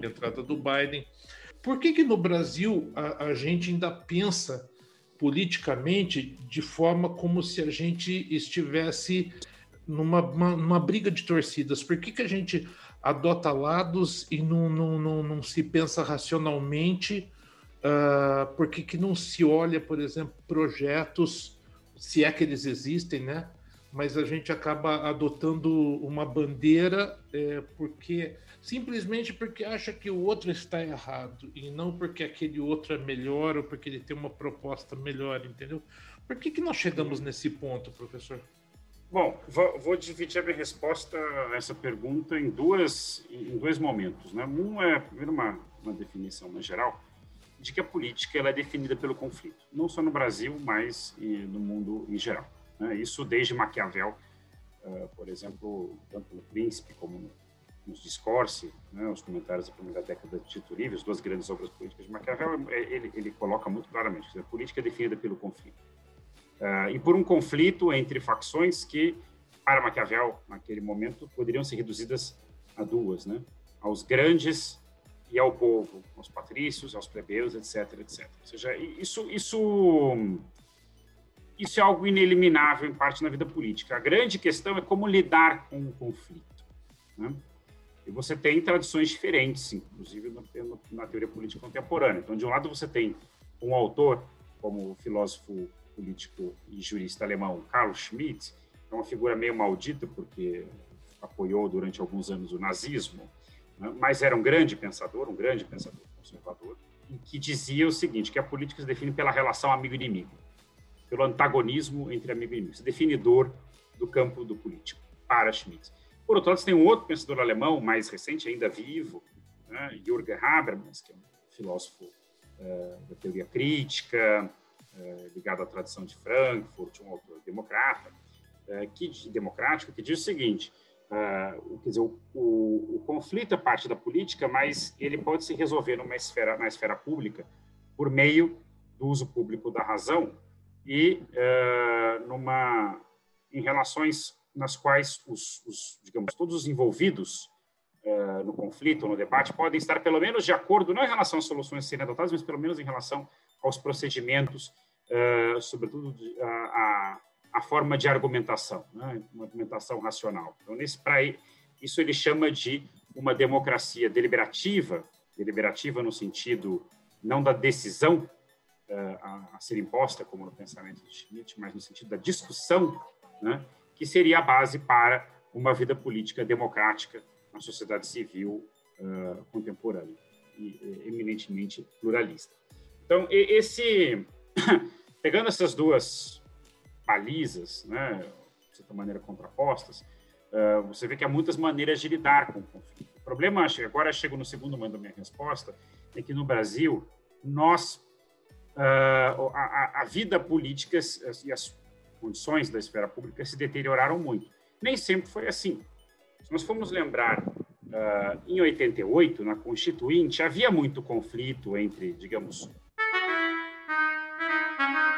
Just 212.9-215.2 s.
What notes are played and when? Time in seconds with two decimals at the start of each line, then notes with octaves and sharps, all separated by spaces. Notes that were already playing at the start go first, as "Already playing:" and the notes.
212.99 A4
213.13 F#4
213.28 E4
213.89 D#4
214.39 E4
214.49 D#4
214.79 C#4
214.94 D#4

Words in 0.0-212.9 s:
e a entrada do Biden. Por que, que no Brasil a, a gente ainda pensa politicamente de forma como se a gente estivesse numa uma, numa briga de torcidas? Por que, que a gente adota lados e não, não, não, não se pensa racionalmente? Uh, por que, que não se olha, por exemplo, projetos, se é que eles existem, né? Mas a gente acaba adotando uma bandeira é, porque simplesmente porque acha que o outro está errado e não porque aquele outro é melhor ou porque ele tem uma proposta melhor, entendeu? Por que, que nós chegamos nesse ponto, professor? Bom, vou, dividir a minha resposta a essa pergunta em, duas, em dois momentos. Né? Um é, primeiro, uma, uma definição mais geral de que a política ela é definida pelo conflito, não só no Brasil, mas no mundo em geral. Né? Isso desde Maquiavel, uh, por exemplo, tanto no Príncipe como no, nos Discorsi, né, os comentários da primeira década de Tito Livre, as duas grandes obras políticas de Maquiavel, é, ele, ele coloca muito claramente que a política é definida pelo conflito. Uh, e por um conflito entre facções que, para Maquiavel, naquele momento, poderiam ser reduzidas a duas, né? aos grandes e ao povo, aos patrícios, aos plebeus, etc, etc. Ou seja, isso, isso isso é algo ineliminável em parte na vida política. A grande questão é como lidar com o conflito. Né? E você tem tradições diferentes, inclusive na teoria política contemporânea. Então, de um lado, você tem um autor, como o filósofo político e jurista alemão Karl Schmitt, é uma figura meio maldita, porque apoiou durante alguns anos o nazismo, né? mas era um grande pensador, um grande pensador conservador, que dizia o seguinte, que a política se define pela relação amigo-inimigo pelo antagonismo entre amigo e inimigo. Definidor do campo do político, para Schmitt. Por outro lado, você tem um outro pensador alemão, mais recente, ainda vivo, né, Jürgen Habermas, que é um filósofo uh, da teoria crítica, uh, ligado à tradição de Frankfurt, um autor democrata, uh, que, democrático, que diz o seguinte, quer dizer, o, o, o, conflito é parte da política, mas ele pode se resolver numa esfera, na esfera pública por meio do uso público da razão e uh, numa em relações nas quais os, os digamos todos os envolvidos uh, no conflito no debate podem estar pelo menos de acordo não em relação às soluções a serem adotadas mas pelo menos em relação aos procedimentos uh, sobretudo a, a, a, forma de argumentação né? uma argumentação racional então nesse para isso ele chama de uma democracia deliberativa deliberativa no sentido não da decisão a, a, ser imposta, como no pensamento de Schmitt, mas no sentido da discussão, né, que seria a base para uma vida política democrática na sociedade civil uh, contemporânea e eminentemente pluralista. Então, esse pegando essas duas balizas, né, de certa maneira contrapostas, uh, você vê que há muitas maneiras de lidar com o conflito. O problema, agora chego no segundo momento da minha resposta, é que no Brasil nós uh, a, a, vida política e as condições da esfera pública se deterioraram muito. Nem sempre foi assim. Se nós formos lembrar, uh, em 88, na Constituinte, havia muito conflito entre, digamos,